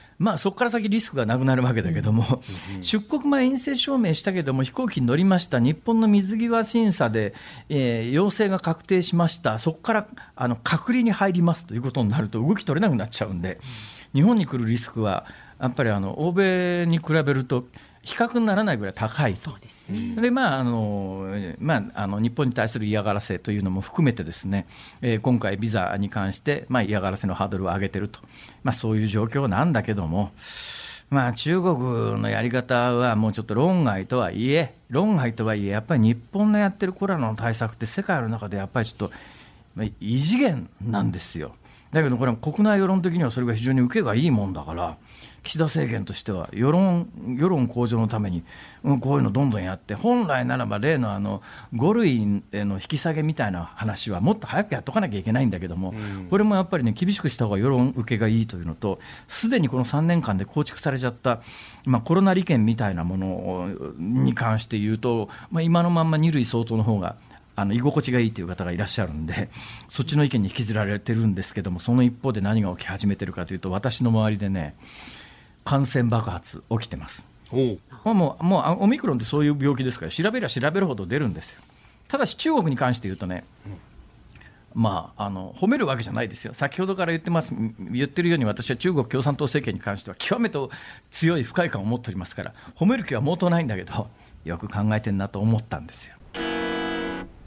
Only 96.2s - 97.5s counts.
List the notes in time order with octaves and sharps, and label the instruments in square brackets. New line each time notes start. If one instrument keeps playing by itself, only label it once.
[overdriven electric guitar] F#2 B3 [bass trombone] A#3 [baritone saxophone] E4